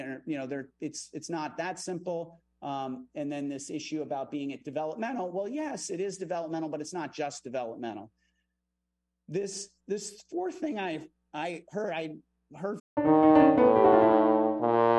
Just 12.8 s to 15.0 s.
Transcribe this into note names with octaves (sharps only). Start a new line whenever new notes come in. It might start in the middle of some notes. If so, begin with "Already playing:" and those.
D4
D#3 D#4
D#4
D4
C#4
A2 B3
G4
F#4
F4
E4
D#4
A#2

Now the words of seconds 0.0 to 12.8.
know, you know, there it's it's not that simple. Um, and then this issue about being it developmental. Well, yes, it is developmental, but it's not just developmental. This this fourth thing I I heard I heard